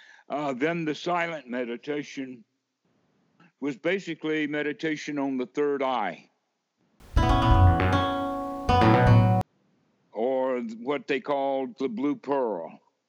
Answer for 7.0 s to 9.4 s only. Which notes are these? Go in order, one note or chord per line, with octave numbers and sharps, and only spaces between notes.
B2 E4
B3
B2 C#4
A2 B3
E2
F#2
E2
F#2
C#4
F#2 B3
A2 F#3
B2
A2 F#3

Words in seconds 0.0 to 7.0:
then the silent meditation was basically meditation on the third eye,